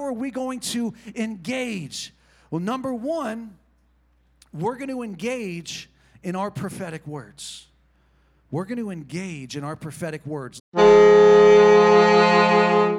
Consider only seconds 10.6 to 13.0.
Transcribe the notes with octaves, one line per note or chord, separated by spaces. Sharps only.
F3 G#3